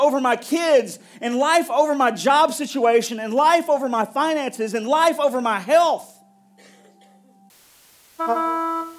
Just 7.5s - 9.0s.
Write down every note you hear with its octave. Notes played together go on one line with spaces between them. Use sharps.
E4
A#3
E4